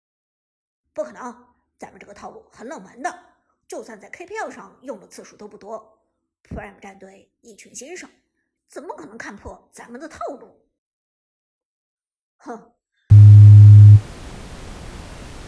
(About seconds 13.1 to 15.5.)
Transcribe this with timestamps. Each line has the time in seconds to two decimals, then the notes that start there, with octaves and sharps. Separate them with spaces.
13.11 G#2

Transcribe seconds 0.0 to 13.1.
：“不可能，咱们这个套路很冷门的，就算在 KPL 上用的次数都不多。Prime 战队一群新手，怎么可能看破咱们的套路？”哼，